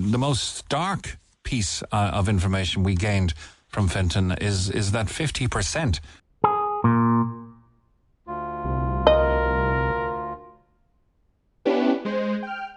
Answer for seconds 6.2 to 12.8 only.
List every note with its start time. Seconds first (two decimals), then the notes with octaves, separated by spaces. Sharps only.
6.44 G#4
6.84 A#2
8.27 D2 F4
8.65 C2
9.07 A#4 D#5
11.65 B3 C#4 D4 E4 G4 B4
12.05 G#3 C5
12.43 G5 F6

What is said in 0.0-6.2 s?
the most stark piece uh, of information we gained from Fintan is is that fifty percent